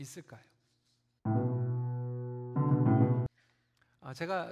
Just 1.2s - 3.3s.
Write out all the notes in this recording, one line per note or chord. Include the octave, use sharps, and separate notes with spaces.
A2
B2
B2 D3
B2 D3
A2 C#3
B2